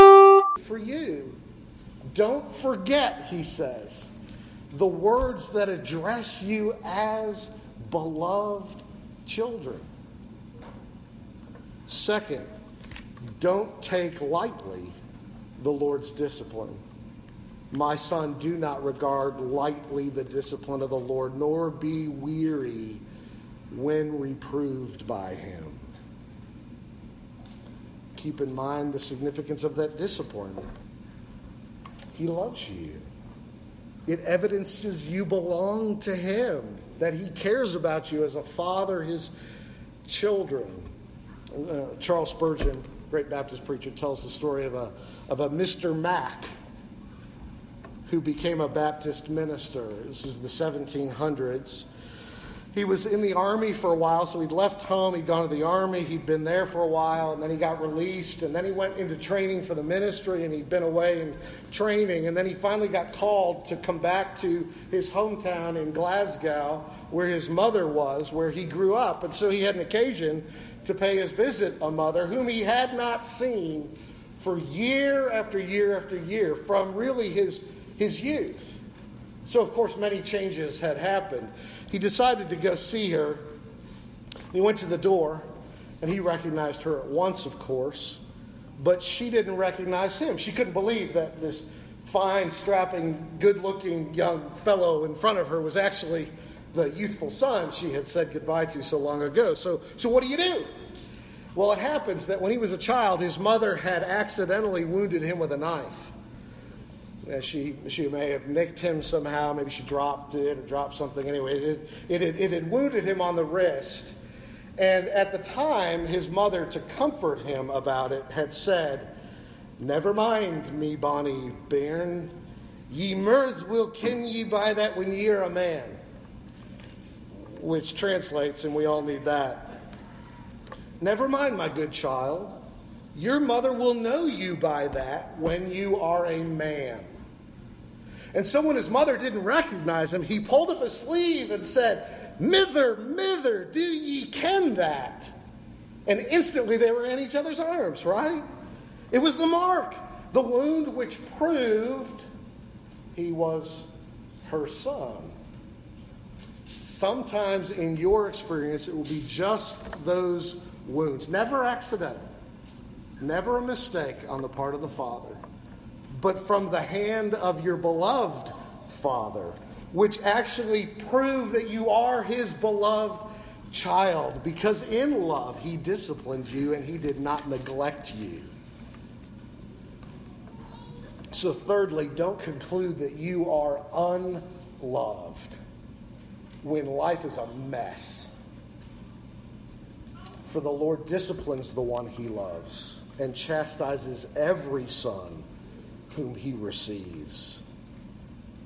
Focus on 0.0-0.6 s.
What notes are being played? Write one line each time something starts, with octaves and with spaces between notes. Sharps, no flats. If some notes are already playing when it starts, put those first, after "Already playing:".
Already playing: G4